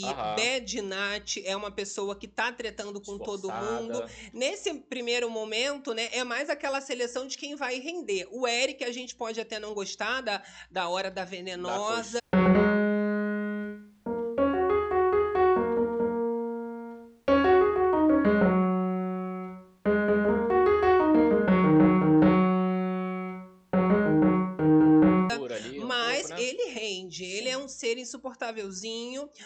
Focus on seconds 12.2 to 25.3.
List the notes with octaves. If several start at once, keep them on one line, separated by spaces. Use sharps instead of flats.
F#3
F#3
G#3
A#3
C#4
F#4
G#4
F#4
G#4
F#4
A#3
A#3
A#3
C#4
F#4
G#4
F#4
D#4
C#4
G#3
F#3
G#3
G#3
G#3
A#3
F#4
G#4
F#4
D#4
A#3
G#3
F#3
D#3
F#3
D#3
F#3
F#3
G#3
D#3
F#3
D#3
D#3
F#3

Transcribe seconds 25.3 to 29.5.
postura ali, um Mas pouco, né? ele rende, ele é um ser insuportávelzinho,